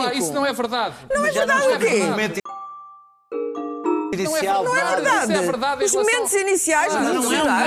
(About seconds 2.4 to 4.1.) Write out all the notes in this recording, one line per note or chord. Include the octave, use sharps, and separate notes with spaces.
G5 D6
D4 G#4 A#4
D4 F5 D6
D#4 F4 G#4 A#5 E6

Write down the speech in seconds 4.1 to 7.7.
inicial, Não é verdade. Isso é verdade Os relação- momentos iniciais, Ah, muito não é um verdade.